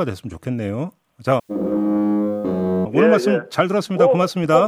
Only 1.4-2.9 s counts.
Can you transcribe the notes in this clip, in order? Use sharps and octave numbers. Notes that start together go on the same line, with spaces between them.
G#2
F#2
G#2
F#2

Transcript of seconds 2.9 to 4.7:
오늘 예, 말씀 예. 잘 들었습니다. 꼭, 고맙습니다.